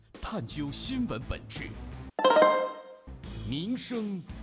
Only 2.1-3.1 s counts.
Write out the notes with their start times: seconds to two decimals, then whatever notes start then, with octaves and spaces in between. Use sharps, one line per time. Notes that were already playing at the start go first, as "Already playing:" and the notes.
2.19 A5
2.25 C5
2.30 A#4
2.36 D#5
2.42 C5